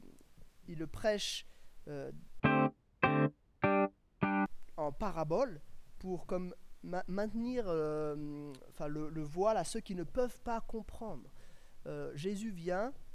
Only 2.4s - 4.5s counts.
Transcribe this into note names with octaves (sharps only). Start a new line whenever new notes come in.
D3 A3 C4 G4 C5
D3 A3 C4 G4 C5
G3 D4 G4
G3 D4 G4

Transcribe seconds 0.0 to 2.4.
il le prêche euh,